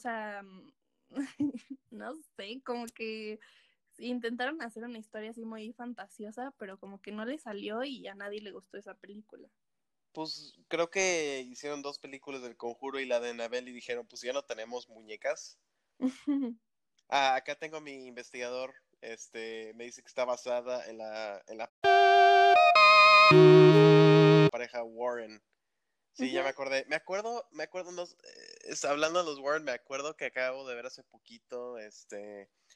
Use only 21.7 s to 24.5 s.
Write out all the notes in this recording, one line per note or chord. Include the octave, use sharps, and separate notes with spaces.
G4 F5
D#5
D#5 C6 D#6
D#3 F#4
G#4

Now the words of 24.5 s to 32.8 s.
pareja Warren. Sí, ya me acordé. Me acuerdo, me acuerdo, eh, hablando de los Warren, me acuerdo que acabo de ver hace poquito, este,